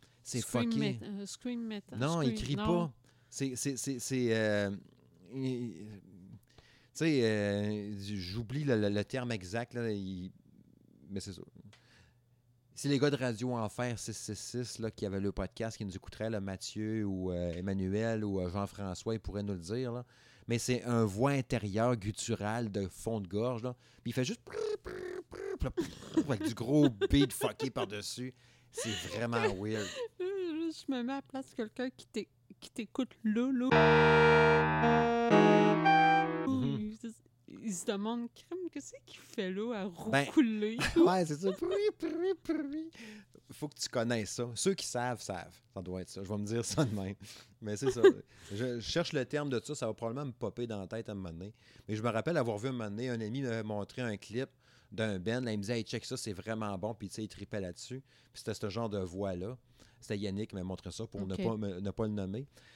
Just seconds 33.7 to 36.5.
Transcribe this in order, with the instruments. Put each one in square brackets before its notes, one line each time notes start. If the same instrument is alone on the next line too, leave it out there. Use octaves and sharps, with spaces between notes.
[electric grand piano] D#2 E5 [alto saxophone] A#4
[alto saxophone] A#3
[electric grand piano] E3 D#4 F#4 [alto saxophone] G#3
[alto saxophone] G5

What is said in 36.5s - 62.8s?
Mhm. il, se- il se demande, crème, qu'est-ce qu'il fait là à Ben, roucouler? Ouais, c'est ça. Faut que tu connaisses ça. Ceux qui savent, savent. Ça doit être ça. Je vais me dire ça de même. Mais c'est ça. Je, cherche le terme de ça. Ça va probablement me popper dans la tête à un moment donné. Mais je me rappelle avoir vu un moment donné, un ami m'avait montré un clip d'un band. Là, il me disait, hey, check ça, c'est vraiment bon. Puis, tu sais, il tripait là-dessus. Puis, c'était ce genre de voix-là. C'était Yannick qui m'a montré ça pour ne, pas, me- ne pas le nommer.